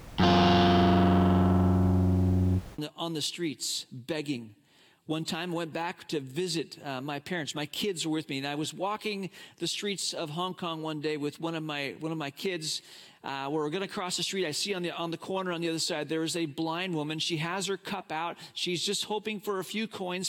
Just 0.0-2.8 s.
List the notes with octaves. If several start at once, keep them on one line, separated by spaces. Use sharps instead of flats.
F#2 F4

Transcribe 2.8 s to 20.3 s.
the on the streets begging. One time, I went back to visit uh, my parents. My kids were with me, and I was walking the streets of Hong Kong one day with one of my one of my kids. Uh, we're going to cross the street. I see on the on the corner on the other side there is a blind woman. She has her cup out. She's just hoping for a few coins